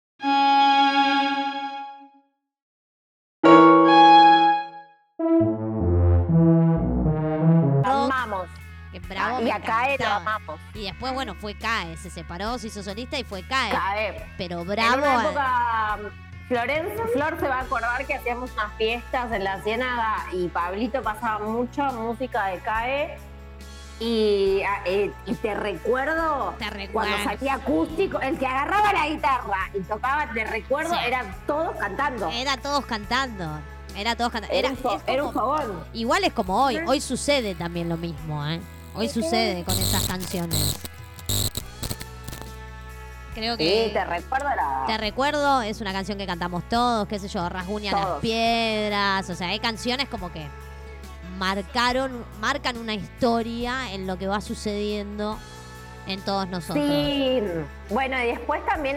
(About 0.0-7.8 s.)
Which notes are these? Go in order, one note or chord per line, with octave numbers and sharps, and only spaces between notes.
C#4 G#5
E3 A#4 C#5
G#5
E4
A2
F2
E3
B1
D#3
E3
C#3